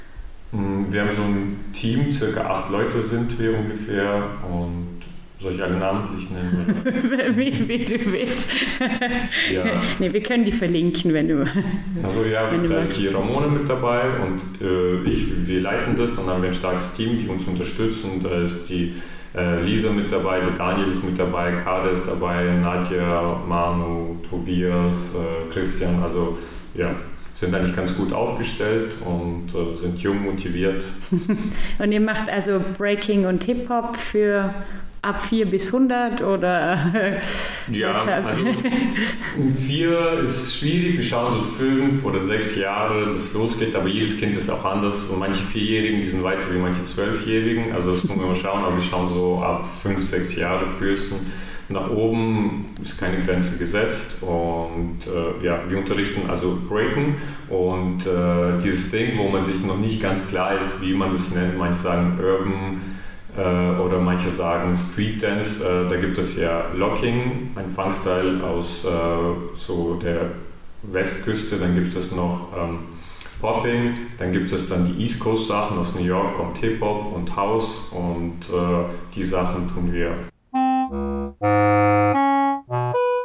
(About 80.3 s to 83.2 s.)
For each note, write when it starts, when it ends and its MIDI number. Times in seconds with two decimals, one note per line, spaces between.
80.54 80.83 60
80.90 81.26 37
81.43 82.10 44
82.14 82.53 61
82.70 82.91 47
82.94 83.20 71